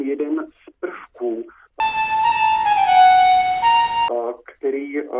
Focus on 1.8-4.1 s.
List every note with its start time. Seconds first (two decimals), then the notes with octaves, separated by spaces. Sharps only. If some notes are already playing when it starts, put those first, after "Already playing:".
Already playing: A5
2.23 A#5
2.32 A5
2.65 G#5
2.76 G5
2.87 F#5
3.62 A#5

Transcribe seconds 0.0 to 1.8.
jeden z prvků,